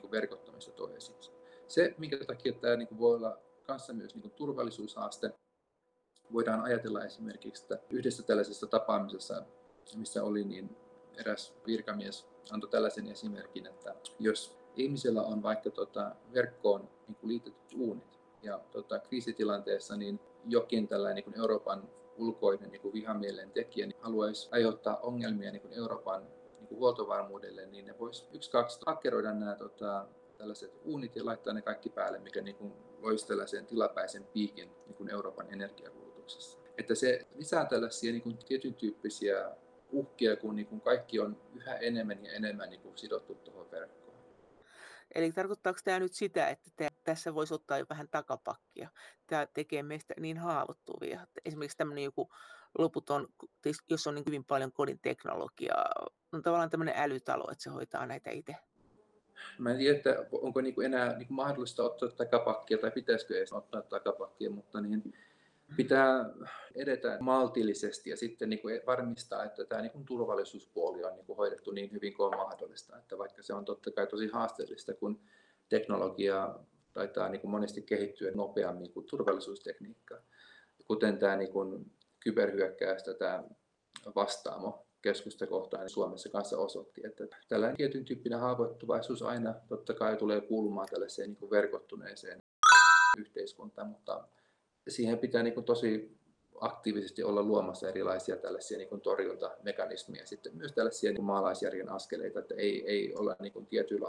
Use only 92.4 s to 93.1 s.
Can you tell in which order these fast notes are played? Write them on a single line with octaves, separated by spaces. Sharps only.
D#6 E6 F#6 B5 G6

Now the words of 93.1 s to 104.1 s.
yhteiskuntaan, mutta siihen pitää niin kuin tosi aktiivisesti olla luomassa erilaisia tällaisia niin kuin torjuntamekanismeja, sitten myös tällaisia niin kuin maalaisjärjen askeleita, että ei, ei olla niin kuin tietyillä